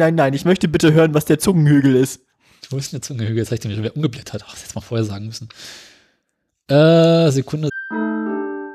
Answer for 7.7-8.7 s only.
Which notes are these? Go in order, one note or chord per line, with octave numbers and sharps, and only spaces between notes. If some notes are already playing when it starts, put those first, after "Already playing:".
Already playing: G6
A3 D#4 A4
D4 G4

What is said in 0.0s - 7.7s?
nein, nein. Ich möchte bitte hören, was der Zungenhügel ist. Wo ist denn der Zungenhügel? Jetzt habe ich den wieder umgeblättert. Ach, das hätte ich mal vorher sagen müssen. Äh, Sekunde,